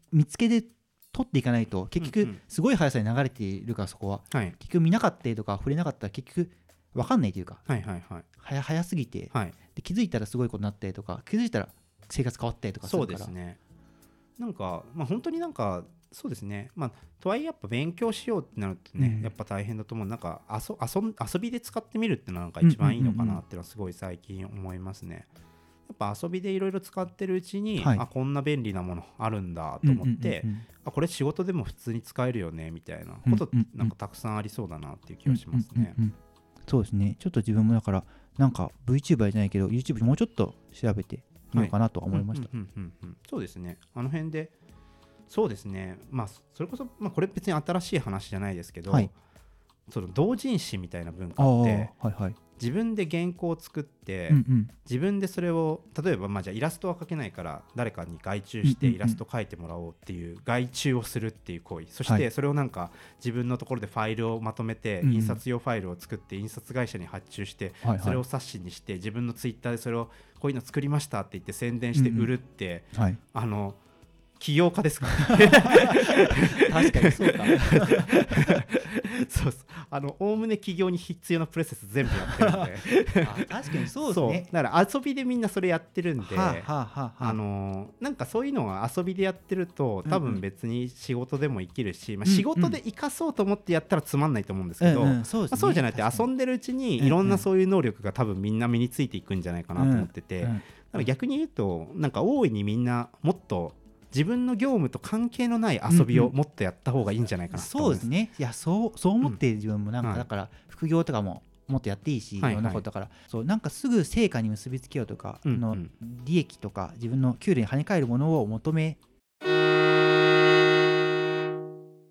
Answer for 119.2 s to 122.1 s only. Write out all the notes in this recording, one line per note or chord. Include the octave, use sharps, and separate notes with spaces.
D#3 F#4